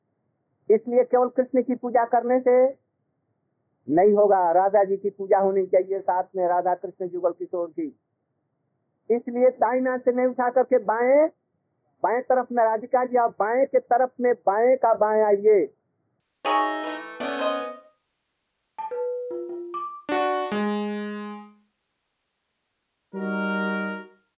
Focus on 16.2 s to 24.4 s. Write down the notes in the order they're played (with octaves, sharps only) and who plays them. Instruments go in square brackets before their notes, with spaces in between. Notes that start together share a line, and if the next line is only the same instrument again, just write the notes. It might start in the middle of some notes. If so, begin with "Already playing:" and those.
[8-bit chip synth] D#4 E5 A#5 [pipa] F#4 G#4 C#5
[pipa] E3 A3
[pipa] A3 D5 [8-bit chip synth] B3 C#4
[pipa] C5 D#5
[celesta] A5
B4
F4
F4
D6
[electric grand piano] D4 F#4
G#3
[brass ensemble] G3 D#4 F#4 A#4